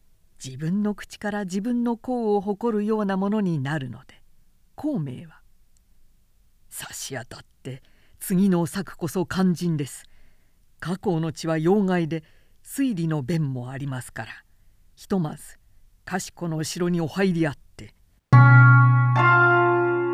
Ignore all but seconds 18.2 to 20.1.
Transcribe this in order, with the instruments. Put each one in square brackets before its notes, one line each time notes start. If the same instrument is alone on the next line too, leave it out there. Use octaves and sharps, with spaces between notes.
[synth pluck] B2 [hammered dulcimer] C#4
[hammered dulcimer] F4 F5 A5